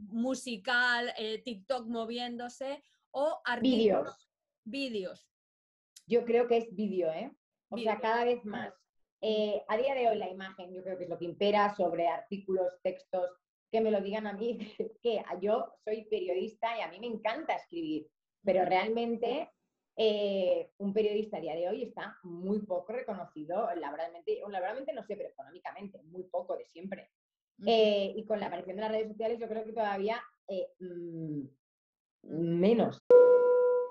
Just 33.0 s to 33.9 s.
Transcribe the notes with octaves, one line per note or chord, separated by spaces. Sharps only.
B4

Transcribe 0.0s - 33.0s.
musical, eh, TikTok moviéndose o Vídeos. Vídeos. Yo creo que es vídeo, ¿eh? O sea, cada vez más. Eh, a día de hoy la imagen yo creo que es lo que impera sobre artículos, textos, que me lo digan a mí, que yo soy periodista y a mí me encanta escribir, pero realmente eh, un periodista a día de hoy está muy poco reconocido, laboralmente, laboralmente no sé, pero económicamente, muy poco de siempre. Eh, y con la aparición de las redes sociales yo creo que todavía mm, menos,